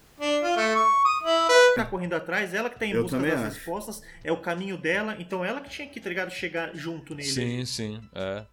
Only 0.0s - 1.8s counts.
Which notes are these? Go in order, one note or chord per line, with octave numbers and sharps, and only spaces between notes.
D4
F4
A3
C#6
D#6
E4
B4